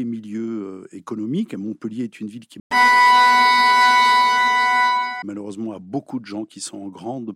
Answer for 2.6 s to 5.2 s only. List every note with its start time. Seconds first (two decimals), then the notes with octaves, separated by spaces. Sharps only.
2.72 F#5 B5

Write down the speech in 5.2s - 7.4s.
malheureusement a beaucoup de gens qui sont en grande